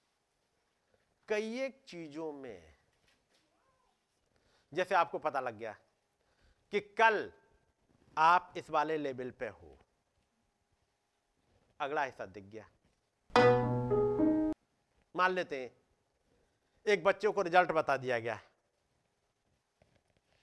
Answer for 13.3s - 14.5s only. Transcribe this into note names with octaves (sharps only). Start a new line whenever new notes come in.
B2 B3
B2
G#4
D#4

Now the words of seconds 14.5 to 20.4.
मान लेते हैं, एक बच्चे को रिज़ल्ट बता दिया गया।